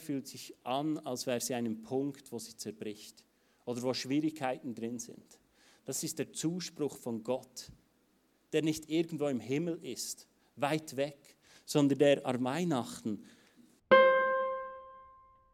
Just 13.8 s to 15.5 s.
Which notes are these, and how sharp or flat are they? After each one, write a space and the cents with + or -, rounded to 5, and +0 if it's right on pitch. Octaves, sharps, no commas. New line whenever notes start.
C5 +10